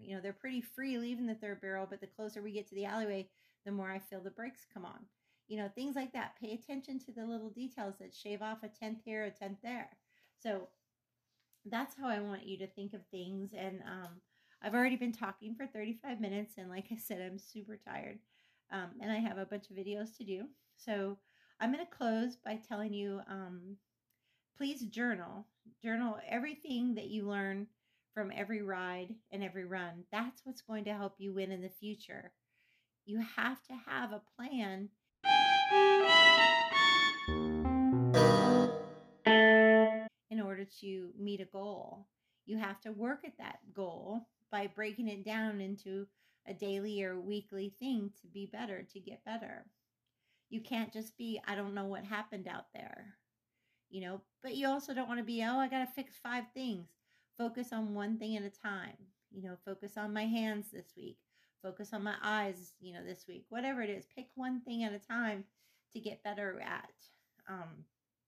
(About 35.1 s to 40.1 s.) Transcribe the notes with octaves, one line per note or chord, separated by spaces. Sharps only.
G5 G#5
G4 G#5
E5 B5
A#5
C#6 A6
D#2
C4
B2
G2 D#3 G3
B3
A3